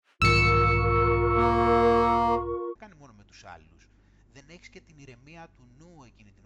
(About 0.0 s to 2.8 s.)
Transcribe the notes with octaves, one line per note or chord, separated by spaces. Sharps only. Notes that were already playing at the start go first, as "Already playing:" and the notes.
B1 G#2 D#3 F4 A#4 C#6 E6 C#7
A#3